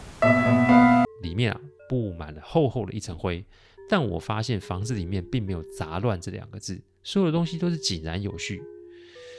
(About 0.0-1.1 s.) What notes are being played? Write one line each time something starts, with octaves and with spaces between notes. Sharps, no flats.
B2 E5
B2
B3 F5